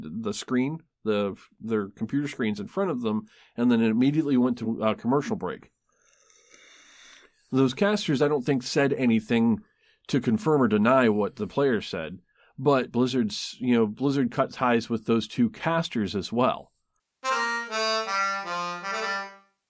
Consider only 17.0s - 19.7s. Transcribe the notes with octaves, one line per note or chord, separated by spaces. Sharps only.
C4
A#3
A3
G3
F3
G3
A3
G3